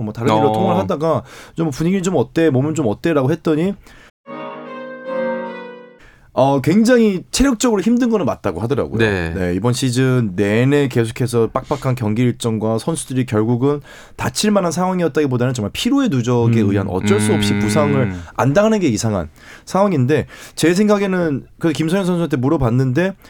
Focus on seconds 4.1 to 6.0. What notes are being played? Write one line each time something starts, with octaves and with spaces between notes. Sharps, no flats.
D#3 G#3 B3 C#5
C5
D#3 F#3 A#3 C#4 C5
B4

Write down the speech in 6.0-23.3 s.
어 굉장히 체력적으로 힘든 거는 맞다고 하더라고요. 네. 이번 시즌 내내 계속해서 빡빡한 경기 일정과 선수들이 결국은 다칠 만한 상황이었다기보다는 정말 피로의 누적에 음. 의한 어쩔 수 없이 음. 부상을 안 당하는 게 이상한 상황인데 제 생각에는 그 김선현 선수한테 물어봤는데